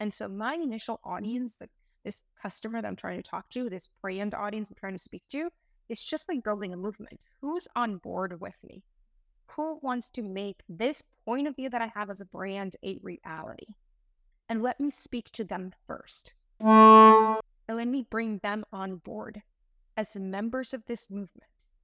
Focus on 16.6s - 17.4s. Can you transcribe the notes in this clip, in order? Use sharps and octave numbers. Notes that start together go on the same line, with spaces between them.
A3